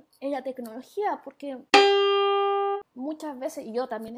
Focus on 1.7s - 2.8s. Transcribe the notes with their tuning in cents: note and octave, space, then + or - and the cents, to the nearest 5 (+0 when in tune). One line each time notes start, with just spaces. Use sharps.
G4 +30